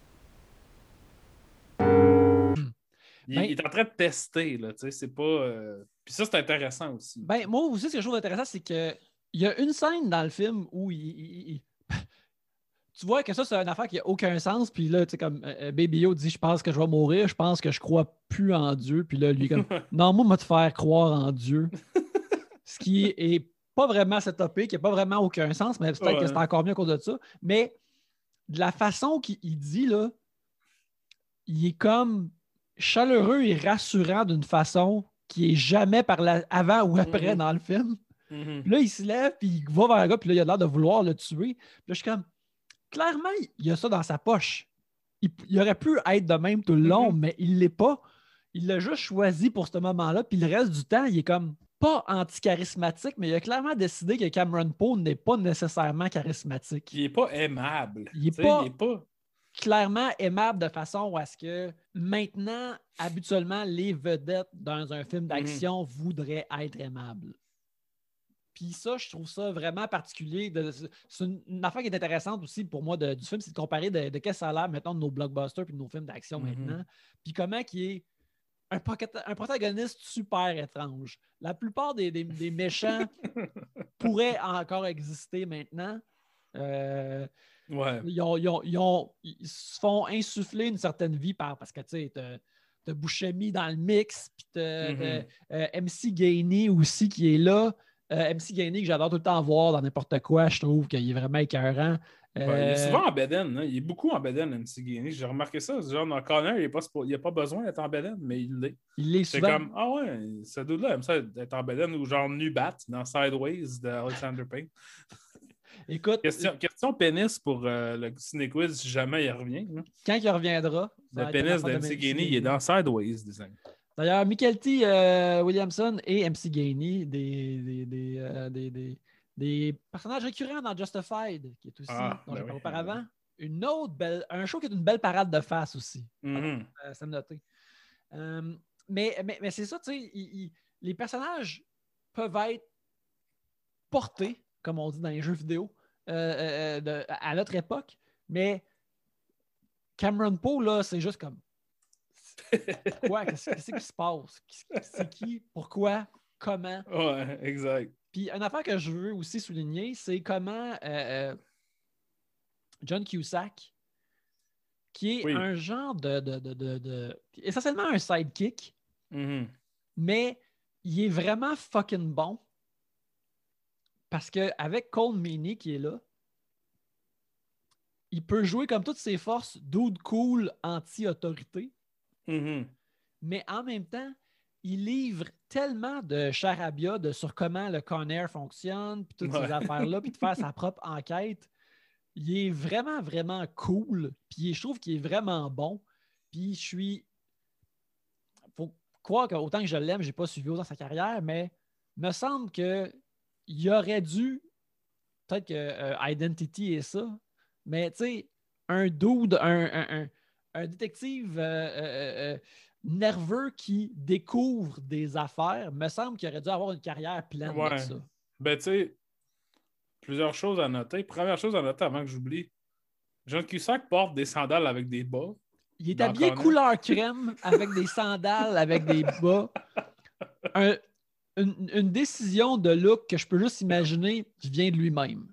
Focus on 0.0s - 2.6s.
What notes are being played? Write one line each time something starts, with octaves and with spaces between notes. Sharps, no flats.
G2 C#3 A#4 F#5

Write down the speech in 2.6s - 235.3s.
Mhm. Il, Ben- il est en train de tester, là, tu sais, c'est pas... euh, Puis ça, c'est intéressant aussi. Ben, moi aussi, ce que je trouve intéressant, c'est que il y a une scène dans le film où il- Tu vois que ça, c'est une affaire qui n'a aucun sens. Puis là, tu sais, comme euh, Baby Yo dit Je pense que je vais mourir, je pense que je crois plus en Dieu. Puis là, lui, comme Non, moi, moi, te faire croire en Dieu. Ce qui est pas vraiment cette topic, qui n'a pas vraiment aucun sens, mais peut-être Ouais. que c'est encore mieux à cause de ça. Mais de la façon qu'il il dit, là, il est comme chaleureux et rassurant d'une façon qui est jamais par la, avant ou après Mhm. dans le film. Mhm. Puis là, il se lève, puis il va vers le gars, puis là, il a l'air de vouloir le tuer. Puis là, je suis comme, clairement, il a ça dans sa poche. Il, il aurait pu être de même tout le long, Mhm. mais il l'est pas. Il l'a juste choisi pour ce moment-là, puis le reste du temps, il est comme pas anti-charismatique, mais il a clairement décidé que Cameron Poe n'est pas nécessairement charismatique. Il est pas aimable. Il est tu sais, pas- clairement aimable de façon à ce que maintenant, habituellement, les vedettes dans un film d'action voudraient être aimables. Puis ça, je trouve ça vraiment particulier. C'est une, affaire qui est intéressante aussi pour moi de- du film, c'est de comparer de, de qu'est-ce que ça a l'air, mettons, de nos blockbusters puis de nos films d'action Mhm. maintenant. Puis comment qui est un, protagoniste super étrange. La plupart des, des- des méchants pourraient encore exister maintenant. Euh, Ouais. ils, ont- ils ont- ils ont- ils se font insuffler une certaine vie par, parce que tu sais, t'as Buscemi dans le mix, puis t'as Mhm. t'as, euh, MC Gainey aussi qui est là. Euh, MC Gainey que j'adore tout le temps voir dans n'importe quoi, je trouve qu'il est vraiment écœurant. Ouais, il est Euh, souvent en bedaine. hein. Il est beaucoup en bedaine, MC Guinée. J'ai remarqué ça. Genre, dans Connor, il n'y a pas besoin d'être en bedaine, mais il l'est. il est C'est souvent. comme, ah ouais, ce dude-là aime ça être en bedaine ou genre Nubat dans Sideways d'Alexander Payne. Écoute, Question, question pénis pour euh, le ciné quiz si jamais il revient. là. quand il reviendra. Le pénis d'MC MC Guinée, il est dans Sideways, amis. D'ailleurs, Michael T. euh, Williamson et MC Gainey, des, des, des, euh, des- des- personnages récurrents dans Justified, qui est aussi, Ah, dont ben j'ai oui, parlé auparavant. Une autre belle, un show qui est une belle parade de face aussi. Euh, ça me. Euh, mais mais, mais c'est ça, tu sais, les personnages peuvent être portés, comme on dit dans les jeux vidéo, euh, de- à notre époque, mais Cameron Poe, là, c'est juste comme. Pourquoi? Qu'est-ce qu'est-ce qui se passe? C'est qui? Pourquoi? Comment? Ouais, exact. Puis une affaire que je veux aussi souligner, c'est comment euh, euh, John Cusack, qui est Oui. un genre de, de, de, de- essentiellement un sidekick, Mhm. mais il est vraiment fucking bon. parce qu'avec Cole Meany qui est là, il peut jouer comme toutes ses forces, dude cool, anti-autorité. Mhm. Mais en même temps, il livre tellement de charabia de sur comment le Conair fonctionne, puis toutes Ouais. ces affaires-là, puis de faire sa propre enquête. Il est vraiment, vraiment cool. Puis je trouve qu'il est vraiment bon. Puis je suis. faut croire qu'autant que je l'aime, je n'ai pas suivi autant sa carrière, mais me semble que il aurait dû. Peut-être que euh, Identity est ça, mais tu sais, un dude, un, un- un- un détective euh, euh, euh, nerveux qui découvre des affaires, me semble qu'il aurait dû avoir une carrière pleine Ouais. avec ça. Ben, tu sais, plusieurs choses à noter. Première chose à noter avant que j'oublie. John Cusack porte des sandales avec des bas. Il est habillé couleur crème avec des sandales, avec des bas. Un- une, une décision de look que je peux juste imaginer qui vient de lui-même.